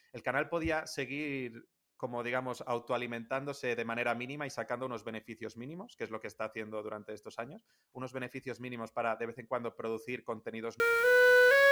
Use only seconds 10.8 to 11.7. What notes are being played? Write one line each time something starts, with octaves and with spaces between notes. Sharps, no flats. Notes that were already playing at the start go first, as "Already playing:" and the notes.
Already playing: A#4
B4
C#5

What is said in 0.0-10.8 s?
El canal podía seguir como digamos, autoalimentándose de manera mínima y sacando unos beneficios mínimos, que es lo que está haciendo durante estos años, unos beneficios mínimos para de vez en cuando producir contenidos